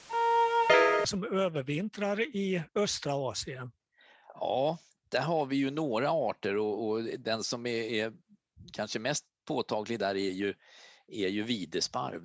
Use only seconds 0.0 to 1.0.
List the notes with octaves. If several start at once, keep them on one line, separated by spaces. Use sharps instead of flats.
A#4
E4 F4 G#4 B4 D#5 E5